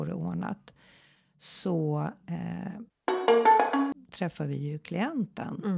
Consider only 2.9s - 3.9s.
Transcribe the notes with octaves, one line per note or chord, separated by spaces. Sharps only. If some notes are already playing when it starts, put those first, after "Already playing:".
F#4
A#3
A4
G#5
C#4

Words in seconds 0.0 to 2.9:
det ordnat. Så eh,